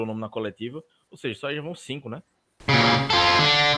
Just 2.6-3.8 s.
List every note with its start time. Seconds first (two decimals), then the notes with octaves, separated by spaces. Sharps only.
2.69 A#2 C#3
3.10 F4 A4
3.39 D3